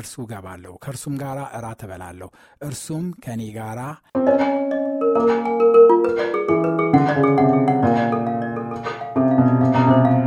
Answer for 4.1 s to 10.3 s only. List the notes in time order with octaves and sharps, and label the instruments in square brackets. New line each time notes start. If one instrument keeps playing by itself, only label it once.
[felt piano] C4
[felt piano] C#4 [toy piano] D#5
[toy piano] G#5
G#5
D#5
D#5
A#4
[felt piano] A#3 [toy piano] A#4
[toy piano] G#5
G#5
A#4
A#4
F4
B4
D5
G#4
[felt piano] E3 [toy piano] G#4
[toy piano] B4
G#4
[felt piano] D3 [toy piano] F#5
[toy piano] D5
[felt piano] C#3
[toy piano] G#4
[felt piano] C3 [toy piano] F#5
[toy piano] G#4
F#5
[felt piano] A#2 [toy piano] D5
[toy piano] D5
A4
F5
D5
A4
A4
A4
F5
[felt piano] C3 [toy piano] A4
[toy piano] F5
[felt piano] B2
[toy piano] D5
[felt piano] C3 [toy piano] F5
[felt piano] B2 [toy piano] A#5
[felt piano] C3 [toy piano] C5
[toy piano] F5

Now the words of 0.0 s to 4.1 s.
እርሱ ገባለሁ፣ ከእርሱም ጋር እራት እበላለሁ፣ እርሱም ከኔ ጋራ